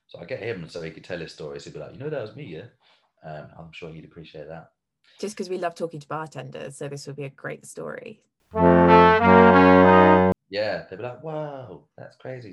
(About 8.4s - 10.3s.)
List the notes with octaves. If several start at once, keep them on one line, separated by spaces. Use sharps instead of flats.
F2 A3
A3
F#2 A#3
C#4
D#4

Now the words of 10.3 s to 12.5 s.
Yeah, they'd be like, "Wow, that's crazy!